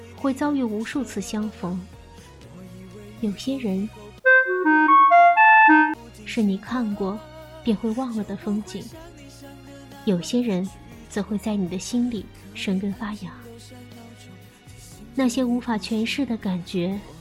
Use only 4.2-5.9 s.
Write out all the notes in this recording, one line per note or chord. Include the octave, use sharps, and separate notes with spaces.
C5
F#4
D#4
C#6
F5
A5
D#4